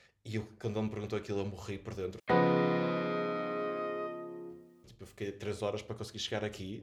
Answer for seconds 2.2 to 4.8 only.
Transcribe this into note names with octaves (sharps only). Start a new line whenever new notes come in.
C#3 F3 B3 G#4 C5 D#5 A#6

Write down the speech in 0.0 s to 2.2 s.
e eu, quando ele me perguntou aquilo, eu morri por dentro.